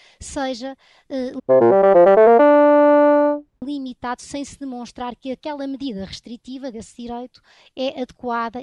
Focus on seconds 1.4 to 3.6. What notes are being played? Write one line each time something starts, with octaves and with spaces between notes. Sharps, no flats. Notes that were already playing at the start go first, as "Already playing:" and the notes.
C3
A#2
G3
G3
F3
G3
A3
A#3
D4